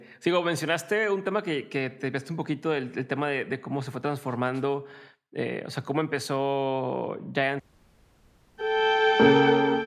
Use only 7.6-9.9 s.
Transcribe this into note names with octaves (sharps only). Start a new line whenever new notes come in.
A4 G5
C#3 A#3